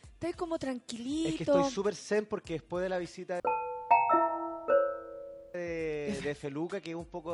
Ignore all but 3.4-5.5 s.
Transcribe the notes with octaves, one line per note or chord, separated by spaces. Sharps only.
B4 A5
F5 G5 A5 A#5
E4 D#5 E5 E6
A#4 C5 C#5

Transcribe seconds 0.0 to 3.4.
estás como tranquilito. Es que estoy súper zen porque después de la visita